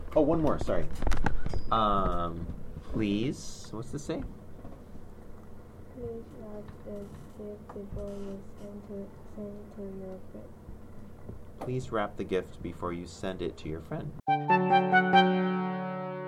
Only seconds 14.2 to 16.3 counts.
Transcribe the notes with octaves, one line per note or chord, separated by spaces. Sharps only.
D3 G5
F#3 A5
F#3 G5
F#3 F#5
F#3 G5